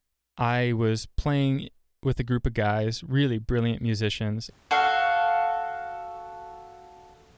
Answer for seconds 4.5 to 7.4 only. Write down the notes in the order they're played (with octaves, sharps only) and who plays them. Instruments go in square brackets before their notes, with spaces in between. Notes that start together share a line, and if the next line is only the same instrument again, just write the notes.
[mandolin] F#4 A4 F5